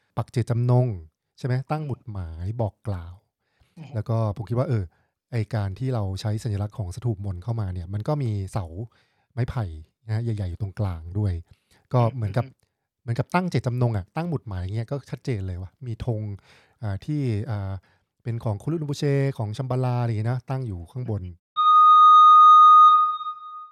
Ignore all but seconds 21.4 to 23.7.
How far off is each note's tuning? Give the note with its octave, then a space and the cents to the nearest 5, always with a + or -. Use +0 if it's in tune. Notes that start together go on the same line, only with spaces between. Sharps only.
D#6 -10